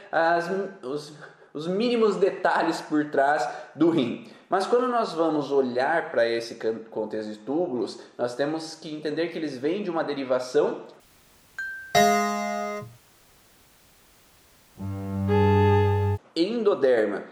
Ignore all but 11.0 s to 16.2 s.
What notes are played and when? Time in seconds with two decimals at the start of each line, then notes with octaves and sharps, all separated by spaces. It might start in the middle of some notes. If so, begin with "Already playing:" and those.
11.59 G6
11.95 G#3 F5
14.79 G2
15.28 G#4 A5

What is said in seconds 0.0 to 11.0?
As, os, os mínimos detalhes por trás do rim. Mas quando nós vamos olhar para esse contexto de túbulos, nós temos que entender que eles vêm de uma derivação